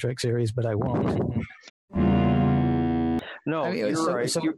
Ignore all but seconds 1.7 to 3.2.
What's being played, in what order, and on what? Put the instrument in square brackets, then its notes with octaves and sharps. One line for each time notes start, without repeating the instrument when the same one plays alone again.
[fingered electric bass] E2 [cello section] C#3 G3 A#3 F4